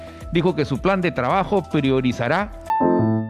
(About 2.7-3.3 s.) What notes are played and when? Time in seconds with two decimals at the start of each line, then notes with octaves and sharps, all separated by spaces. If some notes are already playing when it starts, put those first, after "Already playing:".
Already playing: A5
2.80 F3 A3 C4 D#4
2.99 A2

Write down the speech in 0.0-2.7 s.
Dijo que su plan de trabajo priorizará